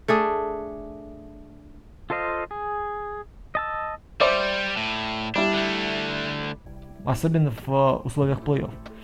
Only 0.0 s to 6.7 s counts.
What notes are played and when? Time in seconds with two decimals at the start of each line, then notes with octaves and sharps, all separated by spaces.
0.08 A3 D4 G#4
2.10 F4 A4 C5 D#5 F5
2.51 G#4
3.55 D#5 A5 E6
4.20 G3 C5 D5 E5
4.77 A2
5.36 G3 D4 E4
5.53 D3 A3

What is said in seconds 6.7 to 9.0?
особенно в условиях плей-офф.